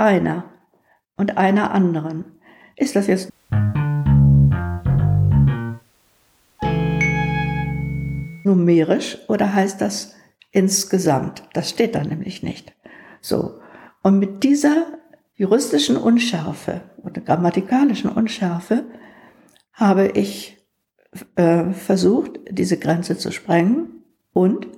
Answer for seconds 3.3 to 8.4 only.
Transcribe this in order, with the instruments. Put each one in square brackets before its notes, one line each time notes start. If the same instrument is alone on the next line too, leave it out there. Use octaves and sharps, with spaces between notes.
[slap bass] G#2
D3
C#2
F2
F1
G1
C#2
A#2
[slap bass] C#2 C3 [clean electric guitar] E3 A4 B4 [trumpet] G#5
[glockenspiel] C#7